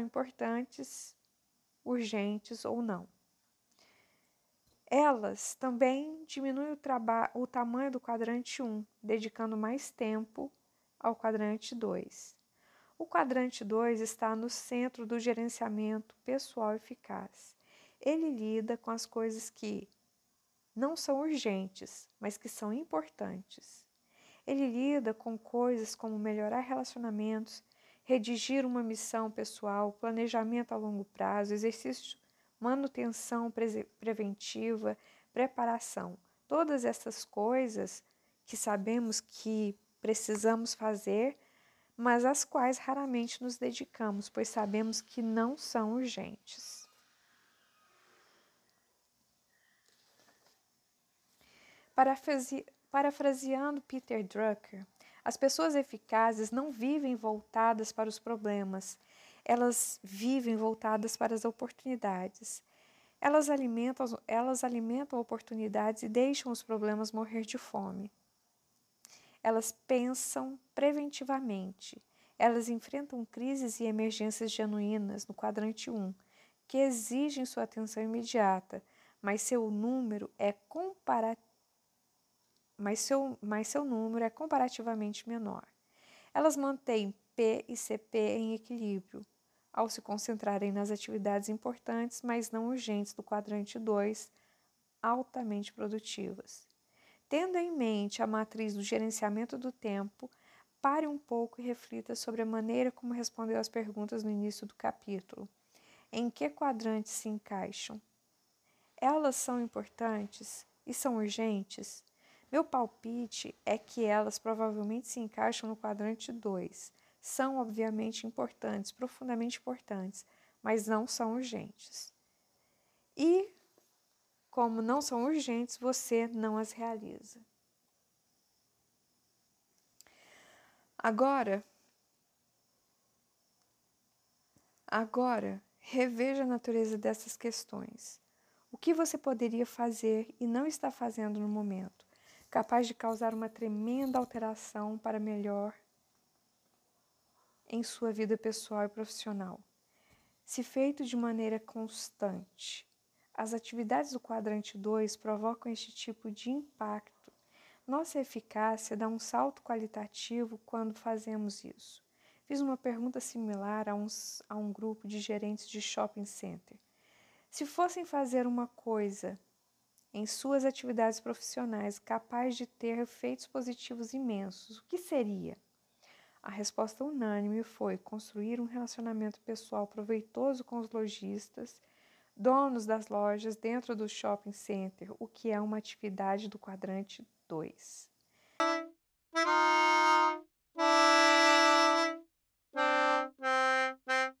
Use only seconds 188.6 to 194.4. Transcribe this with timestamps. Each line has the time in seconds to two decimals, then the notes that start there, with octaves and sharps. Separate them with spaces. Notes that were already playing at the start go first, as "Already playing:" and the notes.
Already playing: D4 E4
189.35 E4
189.45 D#4 F4
190.77 D4 E4
192.76 C4 D4
193.41 C4
194.08 C4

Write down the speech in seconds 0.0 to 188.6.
importantes, urgentes ou não. Elas também diminuem o, o tamanho do quadrante 1, dedicando mais tempo ao quadrante 2. O quadrante 2 está no centro do gerenciamento pessoal eficaz. Ele lida com as coisas que não são urgentes, mas que são importantes. Ele lida com coisas como melhorar relacionamentos, redigir uma missão pessoal, planejamento a longo prazo, exercício, manutenção preventiva, preparação. Todas essas coisas que sabemos que precisamos fazer, mas às quais raramente nos dedicamos, pois sabemos que não são urgentes. Parafraseando Peter Drucker, as pessoas eficazes não vivem voltadas para os problemas, elas vivem voltadas para as oportunidades. Elas alimentam, elas alimentam oportunidades e deixam os problemas morrer de fome. Elas pensam preventivamente. Elas enfrentam crises e emergências genuínas no quadrante 1, que exigem sua atenção imediata, mas seu número é comparativo mas seu, mas seu número é comparativamente menor. Elas mantêm P e CP em equilíbrio, ao se concentrarem nas atividades importantes, mas não urgentes do quadrante 2, altamente produtivas. Tendo em mente a matriz do gerenciamento do tempo, pare um pouco e reflita sobre a maneira como respondeu às perguntas no início do capítulo. Em que quadrantes se encaixam? Elas são importantes e são urgentes? Meu palpite é que elas provavelmente se encaixam no quadrante 2. São, obviamente, importantes, profundamente importantes, mas não são urgentes. E, como não são urgentes, você não as realiza. Agora, agora, reveja a natureza dessas questões. O que você poderia fazer e não está fazendo no momento? capaz de causar uma tremenda alteração para melhor em sua vida pessoal e profissional. Se feito de maneira constante, as atividades do quadrante 2 provocam este tipo de impacto. Nossa eficácia dá um salto qualitativo quando fazemos isso. Fiz uma pergunta similar a, uns, a um grupo de gerentes de shopping center. Se fossem fazer uma coisa em suas atividades profissionais capaz de ter efeitos positivos imensos, o que seria? A resposta unânime foi construir um relacionamento pessoal proveitoso com os lojistas, donos das lojas dentro do shopping center, o que é uma atividade do quadrante 2.